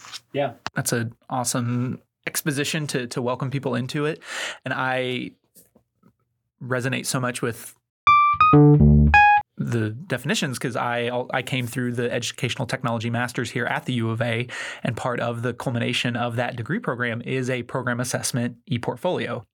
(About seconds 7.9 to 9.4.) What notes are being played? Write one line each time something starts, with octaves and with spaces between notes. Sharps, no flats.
D6
D#6
D3
D2
G#5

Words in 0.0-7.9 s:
Yeah. That's an awesome exposition to to welcome people into it. And I resonate so much with